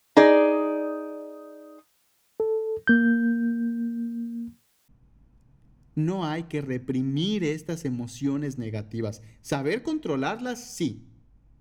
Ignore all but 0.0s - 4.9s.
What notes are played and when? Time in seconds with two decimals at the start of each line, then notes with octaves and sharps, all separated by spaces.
0.17 D#4 G#4 D5
2.40 A4
2.87 A#3 G6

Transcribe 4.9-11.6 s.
No hay que reprimir estas emociones negativas. Saber controlarlas, sí.